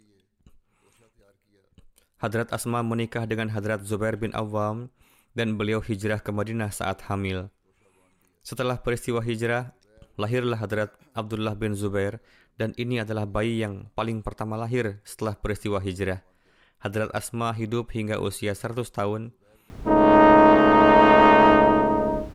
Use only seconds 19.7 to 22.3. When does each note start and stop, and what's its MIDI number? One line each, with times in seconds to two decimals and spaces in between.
19.87 22.25 37
19.87 22.25 57
19.87 22.25 63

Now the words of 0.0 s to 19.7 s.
Hadrat Asma menikah dengan Hadrat Zubair bin Awam dan beliau hijrah ke Madinah saat hamil. Setelah peristiwa hijrah, lahirlah Hadrat Abdullah bin Zubair dan ini adalah bayi yang paling pertama lahir setelah peristiwa hijrah. Hadrat Asma hidup hingga usia 100 tahun